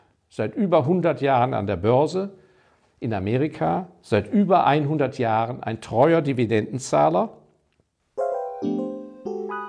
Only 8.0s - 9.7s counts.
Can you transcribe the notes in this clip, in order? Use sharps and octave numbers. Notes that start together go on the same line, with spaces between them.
G#4 C5 C#5 E5 F5
B4 G5
F3 A3 B3 D4 G4
C5
G#3 F#4 G4 A4
G#5 B5 D#6 F#6